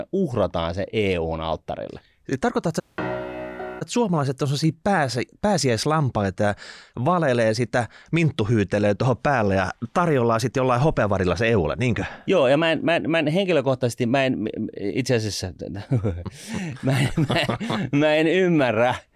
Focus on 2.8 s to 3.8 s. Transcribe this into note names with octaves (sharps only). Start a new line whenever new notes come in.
B1 B2 F#3 D#4
F#4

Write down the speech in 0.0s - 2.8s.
me uhrataan se EUn alttarille. Tarkoitatko,